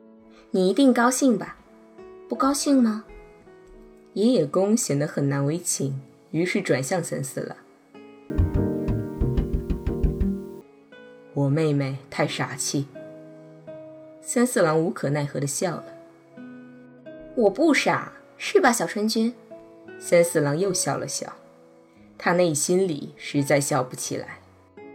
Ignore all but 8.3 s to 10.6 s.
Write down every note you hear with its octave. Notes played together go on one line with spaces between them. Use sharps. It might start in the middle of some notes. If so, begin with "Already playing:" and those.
Already playing: D3 G3 A#3 D#4
F2
G2 D3 G3 A#3 D#4
A2
C3 G3 A#3 F4
D3
D3
D#3
D#3 G3 A#3 F4
D3
G3